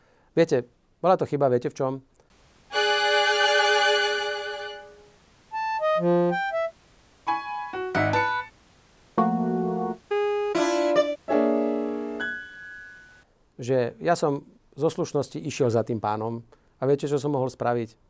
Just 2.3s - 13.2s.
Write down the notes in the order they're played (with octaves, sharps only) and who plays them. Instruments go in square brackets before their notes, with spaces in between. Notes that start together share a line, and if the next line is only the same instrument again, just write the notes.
[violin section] G#4 D5 F#6
[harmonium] A5
D#5
F3
G5
E5
[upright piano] G#5 B5 C#6
F#4
[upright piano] G#1 D#4 E5 [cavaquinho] F#5
[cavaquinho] B4 [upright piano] A5 C#7
[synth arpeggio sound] F3 A3 A#3 F#4
[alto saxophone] G#4
[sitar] D4 E4 [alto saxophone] F4
[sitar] D5
[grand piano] A#3 D4 G#4 C#5 E5
F#6 G#6